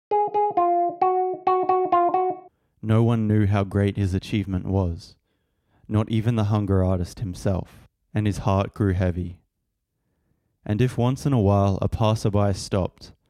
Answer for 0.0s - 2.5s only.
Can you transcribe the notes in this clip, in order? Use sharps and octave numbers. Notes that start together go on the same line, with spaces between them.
G#4
G#4
F4
F#4
F#4
F#4
F4
F#4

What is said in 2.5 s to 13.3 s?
No one knew how great his achievement was, not even the hunger artist himself, and his heart grew heavy. And if once in a while a passerby stopped